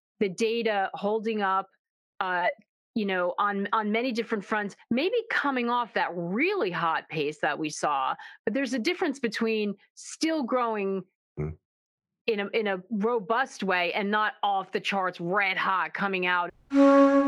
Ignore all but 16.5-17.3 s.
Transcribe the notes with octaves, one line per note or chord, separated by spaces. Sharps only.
C#4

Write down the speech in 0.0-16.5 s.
the data holding up uh, you know on on many different fronts maybe coming off that really hot pace that we saw but there's a difference between still growing mm. in a in a robust way and not off the charts red hot coming out